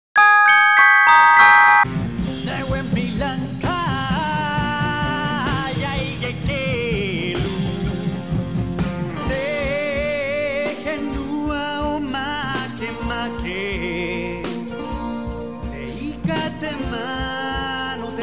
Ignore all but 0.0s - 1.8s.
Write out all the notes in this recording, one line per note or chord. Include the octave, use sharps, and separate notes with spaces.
G#5 D#6 G#6
G6 C#7 G7
C#6 G6 B6
A#5 D#6 G6
G#5 C#6 E6 G6 B6
G#5